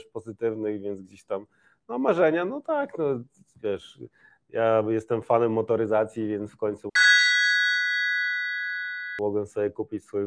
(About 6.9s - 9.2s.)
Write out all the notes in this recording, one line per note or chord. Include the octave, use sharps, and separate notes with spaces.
F#6 G#6 B6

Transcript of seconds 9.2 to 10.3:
mogłem sobie kupić swój